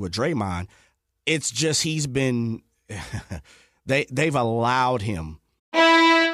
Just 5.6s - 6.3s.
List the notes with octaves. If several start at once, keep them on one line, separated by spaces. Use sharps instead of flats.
E4